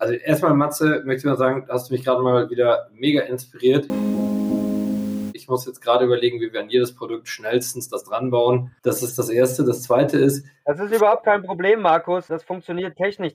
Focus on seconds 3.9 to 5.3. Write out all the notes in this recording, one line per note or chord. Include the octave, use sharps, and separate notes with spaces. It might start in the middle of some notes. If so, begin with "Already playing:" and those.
Already playing: G#3 C4 D#4
G#3 C4 D#4
G#3 C4 D#4
G#3 C4 D#4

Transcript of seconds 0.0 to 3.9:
Also erstmal, Matze, möchte ich mal sagen, hast du mich gerade mal wieder mega inspiriert.